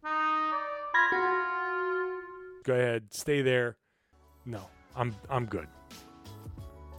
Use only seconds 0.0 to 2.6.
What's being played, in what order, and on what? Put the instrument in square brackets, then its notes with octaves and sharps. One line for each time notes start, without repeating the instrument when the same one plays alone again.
[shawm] D#4
D5
[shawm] F4 [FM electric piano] B5 G#6 A#6
[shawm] F4 [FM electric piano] F#4